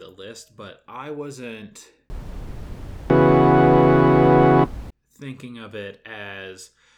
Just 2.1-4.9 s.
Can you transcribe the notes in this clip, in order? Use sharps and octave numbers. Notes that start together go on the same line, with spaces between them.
C#3 E3 B3 F#4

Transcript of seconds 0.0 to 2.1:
the list, but I wasn't